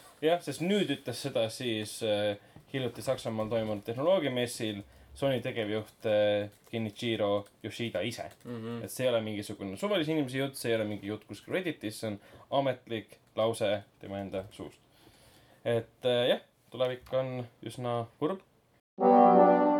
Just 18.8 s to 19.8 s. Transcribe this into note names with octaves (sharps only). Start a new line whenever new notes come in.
F#3 G3 B3 G4
D4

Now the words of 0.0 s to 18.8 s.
jah, sest nüüd ütles seda siis äh, hiljuti Saksamaal toimunud tehnoloogiamessil Sony tegevjuht äh, Kenichiro Yoshida ise mm. -hmm. et see ei ole mingisugune suvalise inimese jutt, see ei ole mingi jutt kuskil Redditis, see on ametlik lause tema enda suust. et äh, jah, tulevik on üsna kurb.